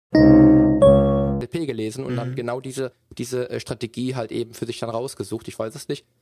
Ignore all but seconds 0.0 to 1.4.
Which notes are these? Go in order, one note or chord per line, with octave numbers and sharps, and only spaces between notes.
C#2 C3 D#4
C#2 C#5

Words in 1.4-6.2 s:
LP gelesen und mhm. dann genau diese diese äh, Strategie halt eben für sich dann rausgesucht. Ich weiß es nicht.